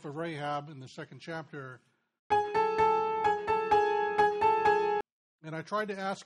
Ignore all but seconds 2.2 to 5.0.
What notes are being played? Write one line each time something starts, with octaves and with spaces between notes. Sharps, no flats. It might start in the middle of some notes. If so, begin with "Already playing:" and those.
G#4 G#5
A4 A5
A4 A5
G#4 G#5
A4 A5
G#4 G#5
G#4 G#5
A4 A5
G#4 G#5